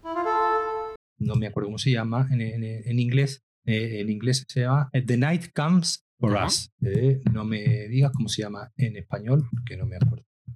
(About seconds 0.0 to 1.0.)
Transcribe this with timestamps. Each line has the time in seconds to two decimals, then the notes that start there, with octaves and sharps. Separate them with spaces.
0.05 E4
0.15 F4
0.25 A4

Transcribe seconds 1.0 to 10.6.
no me acuerdo cómo se llama en, en, inglés. Eh, en inglés se llama The Night Comes for Us. Eh, no me digas cómo se llama en español, porque no me acuerdo.